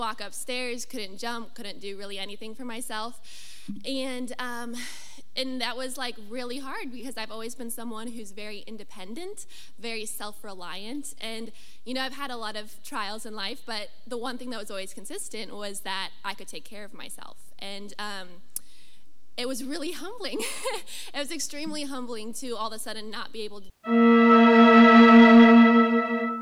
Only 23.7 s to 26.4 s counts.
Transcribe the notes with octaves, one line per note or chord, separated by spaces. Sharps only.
A#3 E5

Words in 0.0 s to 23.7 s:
walk upstairs, couldn't jump, couldn't do really anything for myself. And um, and that was like really hard because I've always been someone who's very independent, very self-reliant, and you know I've had a lot of trials in life, but the one thing that was always consistent was that I could take care of myself, and um, it was really humbling. it was extremely humbling to all of a sudden not be able to